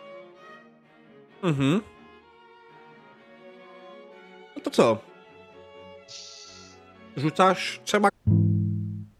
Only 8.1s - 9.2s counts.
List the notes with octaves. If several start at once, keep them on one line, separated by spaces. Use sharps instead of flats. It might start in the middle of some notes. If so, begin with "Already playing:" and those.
G#2 E3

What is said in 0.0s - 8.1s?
Mhm. No to co? Rzucasz trzema